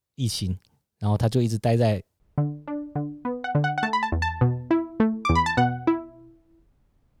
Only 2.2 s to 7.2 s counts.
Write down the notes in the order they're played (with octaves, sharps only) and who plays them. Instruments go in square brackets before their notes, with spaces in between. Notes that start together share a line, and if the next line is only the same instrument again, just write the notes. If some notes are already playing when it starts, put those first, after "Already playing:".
[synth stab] D3
D4
D3
B3
F#5
D3
F#5
F#5
A3 A5
B5
A5
E2
A5
B2
E4
A3
E2 D6
B5
A5
B2 F#5
E4